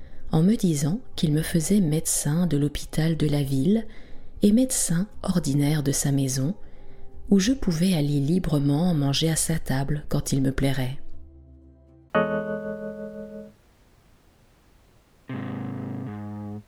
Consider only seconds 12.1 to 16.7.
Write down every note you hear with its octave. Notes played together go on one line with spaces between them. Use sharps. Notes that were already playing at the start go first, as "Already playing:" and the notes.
E2 G#3 A4 C#5 D#5 F#6
G#2 C3
G#2